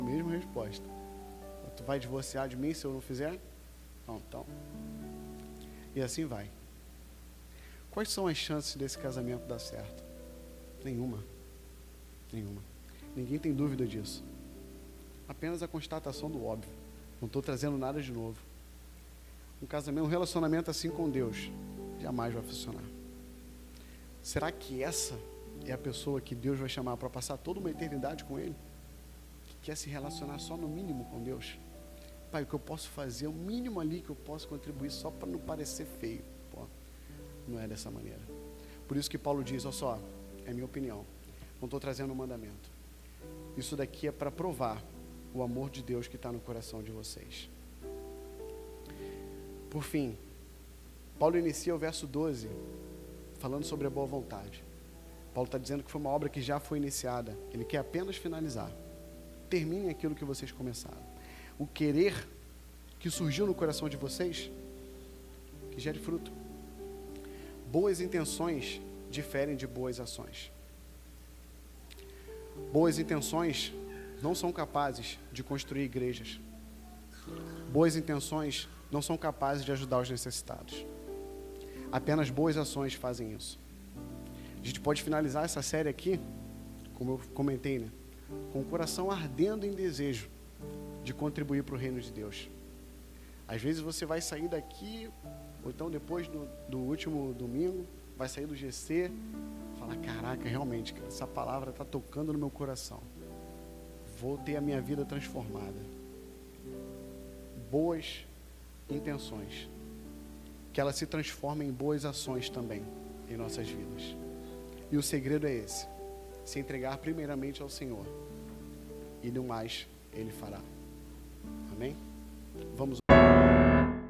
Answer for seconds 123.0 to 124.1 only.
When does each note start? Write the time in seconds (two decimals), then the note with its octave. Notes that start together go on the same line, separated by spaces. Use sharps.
123.09 D#1 A#1 B3 F#4 C#5 E5